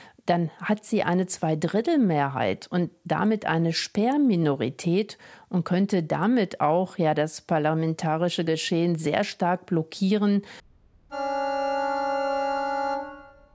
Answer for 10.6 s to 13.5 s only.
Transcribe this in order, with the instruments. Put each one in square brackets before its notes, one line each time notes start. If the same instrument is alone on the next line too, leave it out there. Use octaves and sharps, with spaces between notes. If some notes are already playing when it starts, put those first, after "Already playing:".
[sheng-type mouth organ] C#4 D4 F6